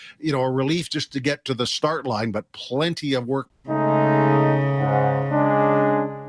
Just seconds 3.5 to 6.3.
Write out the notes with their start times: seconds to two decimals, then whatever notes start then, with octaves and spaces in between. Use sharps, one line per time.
3.69 C#3 G#3 A3 D#4
4.80 G#2 F#5
5.31 G#3 C#4 D4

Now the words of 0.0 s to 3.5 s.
you know a relief just to get to the start line, but plenty of work